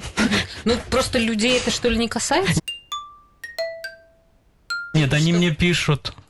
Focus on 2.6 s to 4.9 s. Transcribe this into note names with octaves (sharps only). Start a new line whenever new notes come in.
F7
D6
A#6
E5
G6
F6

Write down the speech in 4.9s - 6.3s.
Нет, они мне пишут.